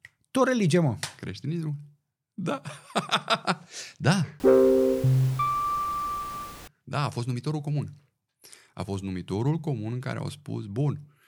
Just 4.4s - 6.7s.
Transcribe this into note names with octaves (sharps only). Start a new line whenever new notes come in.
C4 G4 A#4 C5
C3
D6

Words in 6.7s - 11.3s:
da, a fost numitorul comun. A fost numitorul comun în care au spus, bun,